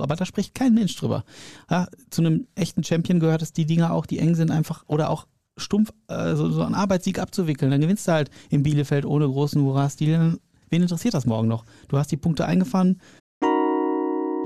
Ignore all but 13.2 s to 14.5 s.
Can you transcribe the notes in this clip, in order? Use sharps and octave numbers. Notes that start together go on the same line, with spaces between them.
C#4 D#4 F#4 A#4 A#5 B5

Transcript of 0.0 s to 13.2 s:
Aber da spricht kein Mensch drüber. Ja, zu einem echten Champion gehört es, die Dinger auch, die eng sind, einfach oder auch stumpf äh, so, so einen Arbeitssieg abzuwickeln. Dann gewinnst du halt in Bielefeld ohne großen Hurra-Stil. Wen interessiert das morgen noch? Du hast die Punkte eingefahren,